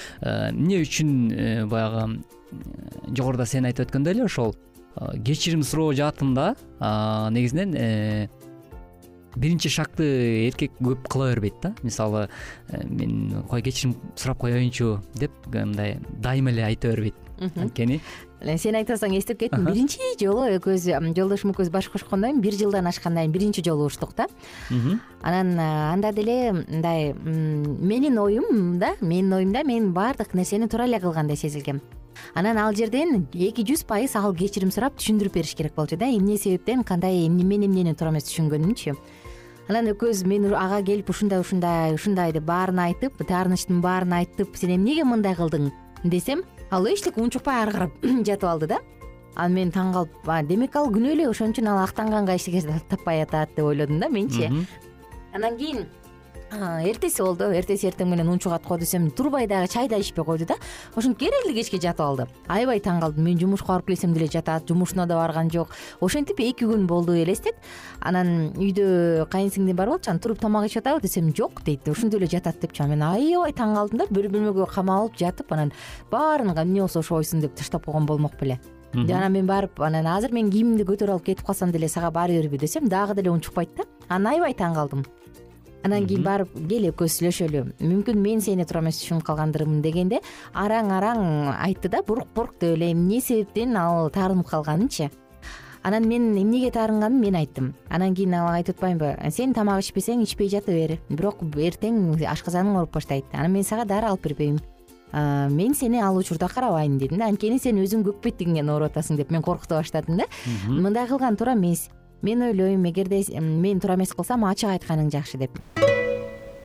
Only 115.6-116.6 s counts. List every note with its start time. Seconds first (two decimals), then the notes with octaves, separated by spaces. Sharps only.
115.76 E4
115.82 C#5
115.87 B4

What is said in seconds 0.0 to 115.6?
Э, эмне үчүн баягы жогоруда сен айтып өткөндөй эле ошол кечирим суроо жаатында негизинен биринчи шагты эркек көп кыла бербейт да. Мисалы э, мен кой кечирим сурап коеюнчу деп мындай дайыма эле айта бербейт. Анткени сен айтып атсаң эстеп кеттим. Биринчи жолу экөөбүз жолдошум экөөбүз баш кошкондон бир жылдан ашкандан кийин биринчи жолу уруштук да. Анан анда деле мындай менин оюм да менин оюмда мен баардык нерсени туура эле кылгандай сезилгем. Анан ал жерден эки жүз пайыз ал кечирим сурап түшүндүрүп бериш керек болчу да. Эмне себептен кандай мен эмнени туура эмес түшүнгөнүмчү анан экөөбүз мен ага келип ушундай ушундай ушундай деп баарын айтып таарынычтын баарын айтып сен эмнеге мындай кылдың десем ал эчтеке унчукпай ары карап жатып алды да. Анан мен таң калып демек ал күнөө эле ошон үчүн ал актанганга эчтеке таппай атат деп ойлодум да менчи анан кийин эртеси болду. Эртеси эртең менен унчугат го десем турбай дагы чай да ичпей койду да. Ошентип керекли кечке жатып алды. Аябай таң калдым. Мен жумушка барып келсем деле жатат жумушуна да барган жок. Ошентип эки күн болду элестет. Анан үйдө кайынсиңдим бар болчу анан туруп тамак ичип атабы десем жок дейт. Ошондой эле жатат депчи анан мен аябай таң калдым да бир бөлмөгө камалып жатып анан баарын эмне болсо ошо койсун деп таштап койгон болмок беле. Анан мен барып анан азыр мен кийимимди көтөрүп алып кетип калсам деле сага бара берби десем дагы деле унчукпайт да. Анан аябай таң калдым анан кийин барып кел экөөбүз сүйлөшөлү. Мүмкүн мен сени туура эмес түшүнүп калгандырмын дегенде араң араң айтты да бурук бурук деп эле. Эмне себептен ал таарынып калганынчы? Анан мен эмнеге таарынганын мен айттым. Анан кийин ал айтып атпаймынбы сен тамак ичпесең ичпей жата бер бирок эртең ашказаның ооруп баштайт анан мен сага дары алып бербейм. Мен сени ал учурда карабайм дедим да. Анткени сен өзүң көк ооруп атасың деп мен коркута баштадым да. Мындай кылган туура эмес мен ойлойм эгерде мен туура эмес кылсам ачык айтканың жакшы деп.